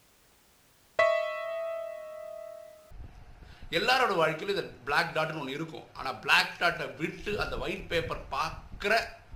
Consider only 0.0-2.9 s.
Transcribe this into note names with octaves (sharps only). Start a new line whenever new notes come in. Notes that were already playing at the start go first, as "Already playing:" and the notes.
D#5 E5 C#6 B6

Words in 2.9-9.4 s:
எல்லாரோட வாழ்க்கையிலும் இந்த பிளாக் டாட்னு ஒன்று இருக்கும். ஆனால் பிளாக் டாட்டை விட்டு அந்த ஒயிட் பேப்பர் பார்க்குற